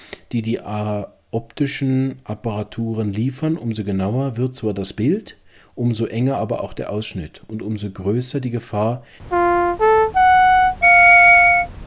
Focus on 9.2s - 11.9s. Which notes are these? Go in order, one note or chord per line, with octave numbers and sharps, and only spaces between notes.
F4
A4
F#5
F5 C#7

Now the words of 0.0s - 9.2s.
die die optischen Apparaturen liefern, umso genauer wird zwar das Bild, umso enger aber auch der Ausschnitt und umso größer die Gefahr,